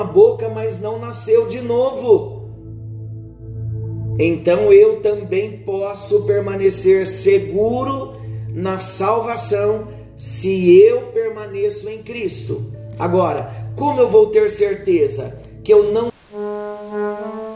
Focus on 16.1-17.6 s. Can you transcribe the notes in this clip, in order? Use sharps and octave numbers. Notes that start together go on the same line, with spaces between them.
G#3
G#3
A3